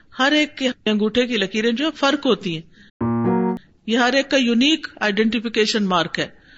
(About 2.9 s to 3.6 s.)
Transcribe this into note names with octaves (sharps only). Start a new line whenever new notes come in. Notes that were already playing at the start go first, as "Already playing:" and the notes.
A#2
F#3 A#3